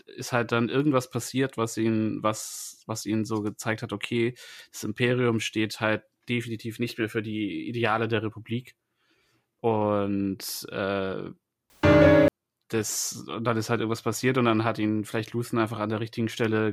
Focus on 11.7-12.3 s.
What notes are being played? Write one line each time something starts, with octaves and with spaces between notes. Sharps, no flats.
F#2 D#3 G#3 D4 D5
C#4 C#5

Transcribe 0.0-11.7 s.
ist halt dann irgendwas passiert, was ihn, was, was ihn so gezeigt hat, okay, das Imperium steht halt definitiv nicht mehr für die Ideale der Republik und äh,